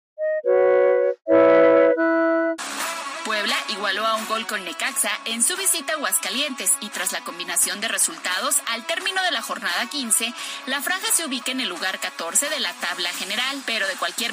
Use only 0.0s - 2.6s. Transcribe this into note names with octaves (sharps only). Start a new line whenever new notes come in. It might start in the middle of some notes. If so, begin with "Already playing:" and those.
D#5
F#4 B4 C#5
E4 B4 C#5 E5
E4 E5 F#6